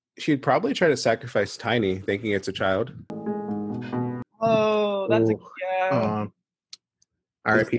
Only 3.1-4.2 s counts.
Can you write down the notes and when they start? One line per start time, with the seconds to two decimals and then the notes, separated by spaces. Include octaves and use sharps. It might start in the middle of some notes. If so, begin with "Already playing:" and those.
Already playing: A1 G#3
3.26 G#3
3.48 G#2
3.70 B2
3.93 B2